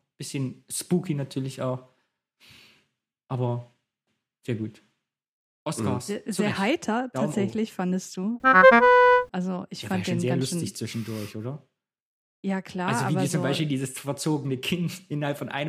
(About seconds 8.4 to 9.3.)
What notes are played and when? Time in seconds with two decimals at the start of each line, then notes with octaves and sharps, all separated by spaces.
8.45 C4
8.54 F#3
8.63 C5
8.72 A#3
8.81 B4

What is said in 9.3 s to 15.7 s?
Also ich Ja, war ja fand schon den sehr ganz lustig zwischendurch, oder? Ja, klar, also wie aber die zum so, Beispiel dieses verzogene Kind innerhalb von einer